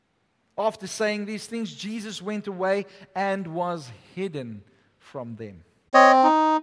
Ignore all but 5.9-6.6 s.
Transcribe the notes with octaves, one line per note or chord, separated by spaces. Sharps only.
C4 C#5 D#5
D#4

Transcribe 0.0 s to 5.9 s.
After saying these things, Jesus went away and was hidden from them.